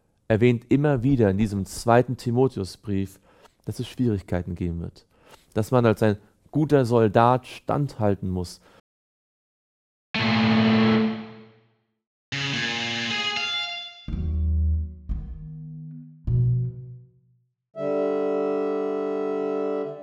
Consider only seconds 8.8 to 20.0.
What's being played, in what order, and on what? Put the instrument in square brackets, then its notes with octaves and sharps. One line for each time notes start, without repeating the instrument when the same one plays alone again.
[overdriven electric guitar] A#2 A3
[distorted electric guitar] C#3
A#2
G#4
F5
[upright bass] D#2 F#3
D#3 B3
B2 F3
[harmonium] D3 G3 E5